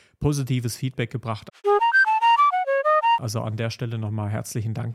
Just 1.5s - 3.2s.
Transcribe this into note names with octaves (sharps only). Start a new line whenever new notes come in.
G#4
A#5
G6
A5
A#5
D6
F#5
C#5
D#5
A#5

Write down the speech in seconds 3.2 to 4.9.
Also an der Stelle nochmal herzlichen Dank.